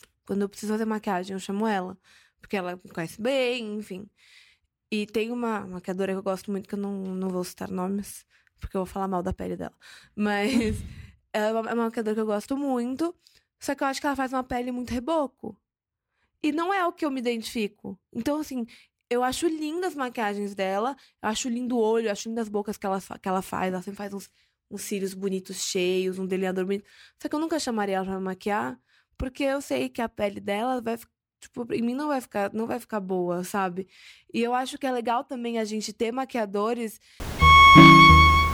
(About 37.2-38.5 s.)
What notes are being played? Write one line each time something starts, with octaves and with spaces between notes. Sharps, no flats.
D#2 C#6
D#3 F#3 C#4 E4
D#2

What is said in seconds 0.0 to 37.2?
Quando eu preciso fazer maquiagem, eu chamo ela. Porque ela me conhece bem, enfim. E tem uma maquiadora que eu gosto muito, que eu não, não vou citar nomes, porque eu vou falar mal da pele dela. Mas ela é uma, é uma maquiadora que eu gosto muito. Só que eu acho que ela faz uma pele muito reboco. E não é o que eu me identifico. Então, assim, eu acho lindas as maquiagens dela. Eu acho lindo o olho, eu acho lindas as bocas que ela, que ela faz. Ela sempre faz uns, uns cílios bonitos, cheios, um delineador bonito. Só que eu nunca chamaria ela pra maquiar, porque eu sei que a pele dela vai. Tipo, em mim não vai ficar, não vai ficar boa, sabe? E eu acho que é legal também a gente ter maquiadores